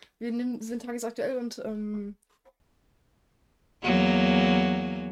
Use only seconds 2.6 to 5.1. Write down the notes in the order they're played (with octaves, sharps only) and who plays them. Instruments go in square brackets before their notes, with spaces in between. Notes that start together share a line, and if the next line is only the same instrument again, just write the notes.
[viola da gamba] E2 F#3 A#3